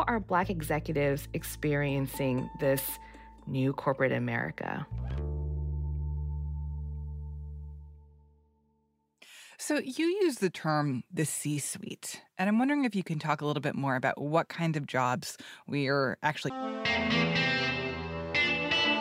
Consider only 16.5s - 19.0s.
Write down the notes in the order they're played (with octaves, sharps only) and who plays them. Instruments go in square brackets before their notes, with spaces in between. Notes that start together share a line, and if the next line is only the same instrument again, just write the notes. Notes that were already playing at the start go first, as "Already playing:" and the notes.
Already playing: [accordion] C4
A3
[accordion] E2 [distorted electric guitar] A#3
[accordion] E3 [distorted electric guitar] A#3
[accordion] C3 [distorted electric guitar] C4
[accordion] E2
E2
E3
[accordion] A#2 [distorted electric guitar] D4
[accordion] D4
[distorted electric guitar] E4
[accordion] A3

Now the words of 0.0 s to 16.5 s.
are Black executives experiencing this new corporate America? So you use the term the C suite, and I'm wondering if you can talk a little bit more about what kinds of jobs we are actually